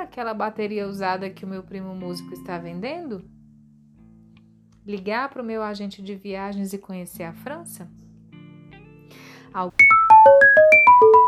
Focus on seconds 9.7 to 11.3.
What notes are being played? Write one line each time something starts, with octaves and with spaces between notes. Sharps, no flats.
C#7
E6
A5
C#5
G#6
D#5
D7
B5
A4
B5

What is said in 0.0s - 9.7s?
aquela bateria usada que o meu primo músico está vendendo? Ligar para o meu agente de viagens e conhecer a França? Ao